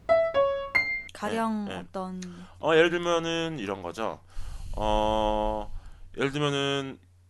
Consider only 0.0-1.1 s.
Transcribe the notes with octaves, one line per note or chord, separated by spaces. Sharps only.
E5
C#5
C7